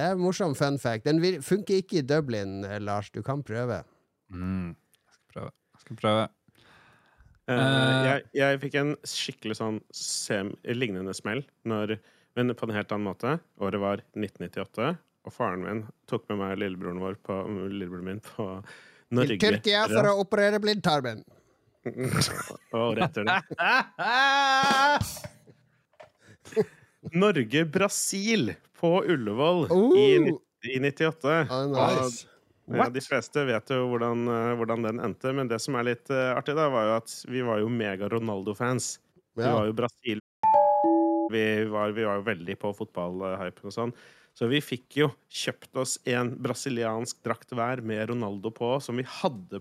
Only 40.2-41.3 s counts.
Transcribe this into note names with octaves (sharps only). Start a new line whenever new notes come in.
A5
D5 G#5
E4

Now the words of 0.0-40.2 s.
er en morsom fun fact. Den funker ikke i Dublin, eh, Lars. Du kan prøve. Mm, jeg skal prøve. Jeg skal prøve. Uh, jeg, jeg fikk en skikkelig sånn sem, lignende smell, når, men på en helt annen måte. Året var 1998, og faren min tok med meg lillebroren, vår på, lillebroren min på Til Tyrkia for å operere blindtarmen. Og rett under. det. Norge-Brasil på Ullevål Oh! i, i 98. Ah, nice. Og, ja, de fleste vet jo hvordan, eh, hvordan den endte, men det som er litt uh, artig, da, var jo at vi var jo mega Ronaldo-fans. Vi var jo Brasil,